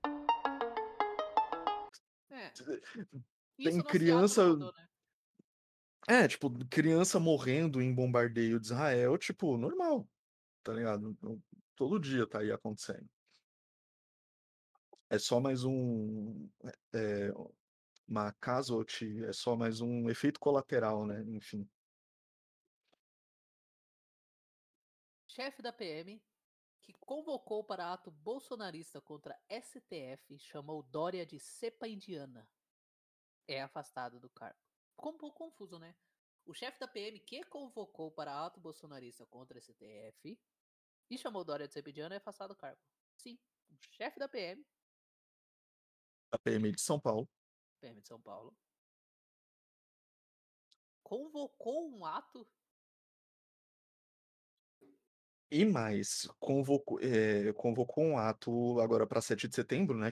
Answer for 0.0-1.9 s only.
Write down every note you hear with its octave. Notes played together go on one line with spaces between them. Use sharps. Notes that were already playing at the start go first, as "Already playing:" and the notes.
D4
A#5
C#4
A#3
A4
G#4
D#5
A5
E3
G#4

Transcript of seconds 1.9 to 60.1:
É. Tem criança- né? é, tipo, criança morrendo em bombardeio de Israel, tipo, normal, tá ligado? Todo dia tá aí acontecendo. É só mais um. É, uma casualty, é só mais um efeito colateral, né? Enfim. Chefe da PM, que convocou para ato bolsonarista contra STF, chamou Dória de cepa indiana. É afastado do cargo. Ficou um pouco confuso, né? O chefe da PM que convocou para ato bolsonarista contra STF e chamou Dória de cepa indiana é afastado do cargo. Sim, o chefe da PM, A PM de São Paulo. PM de São Paulo, convocou um ato E mais, convocou, é, convocou um ato agora para 7 de setembro, né?